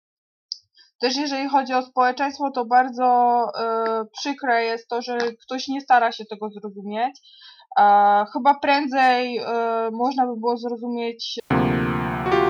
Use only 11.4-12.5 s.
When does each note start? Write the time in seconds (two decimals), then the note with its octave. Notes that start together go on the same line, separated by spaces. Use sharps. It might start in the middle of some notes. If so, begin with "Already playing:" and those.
11.50 D2 C3 F3 A#3
12.26 F#4
12.32 F4 G4